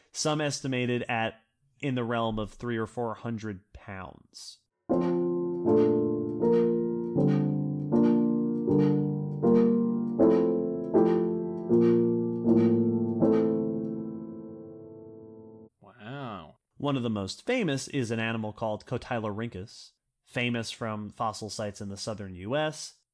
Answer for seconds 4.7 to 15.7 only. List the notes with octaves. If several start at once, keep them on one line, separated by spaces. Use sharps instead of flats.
F3 C4 F4
A#2 A3 D4 F4 A4
F3 A#3 F4 A#4
D3 G3 C4
F3 A#3 D4 F4 A#4
D3 G3 D4 G4 A#4
G3 A#3 F4 A#4
F3 A3 C4 E4 A4
F3 A3 E4 G4
A#2 F3 A#3
A2 F3 A#3
E3 A3 C4